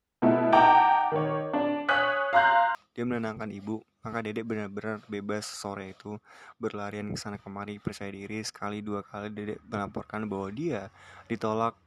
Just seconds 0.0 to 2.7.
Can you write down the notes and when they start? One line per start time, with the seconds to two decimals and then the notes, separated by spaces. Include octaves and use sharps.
0.22 B2 A3 E4 A4
0.52 D#4 F#5 G5 A5 A#5 D6
1.12 D#3 C#5
1.53 D4
1.89 C#5 G#5 D#6 F#6 B6
2.33 F5 A#5 C6 F#6 G6